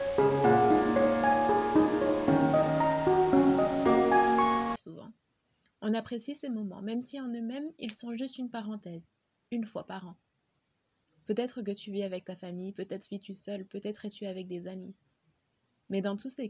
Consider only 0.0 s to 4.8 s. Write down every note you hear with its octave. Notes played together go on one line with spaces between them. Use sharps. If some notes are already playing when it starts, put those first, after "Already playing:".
Already playing: C#5
C#3 G#4
A#2 F#5
D#4
C#5
G#5
G#4
D#4
C#5
D#3 C#4
D#5
A#5
F#4
C#4
D#5
A#3 F#4
G#5
C#6